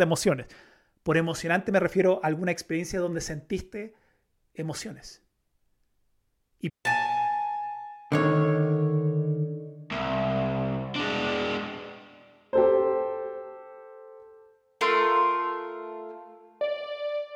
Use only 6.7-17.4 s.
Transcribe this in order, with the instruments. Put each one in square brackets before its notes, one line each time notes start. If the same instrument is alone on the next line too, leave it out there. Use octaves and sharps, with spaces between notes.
[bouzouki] G#5 A5
[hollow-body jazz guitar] D3 D#3 C#5
[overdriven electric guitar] C2
G#3 D4
[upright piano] G4 A4 C5
[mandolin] A3 F4 A#4 C6
[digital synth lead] D5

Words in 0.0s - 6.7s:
emociones. Por emocionante me refiero a alguna experiencia donde sentiste emociones. Y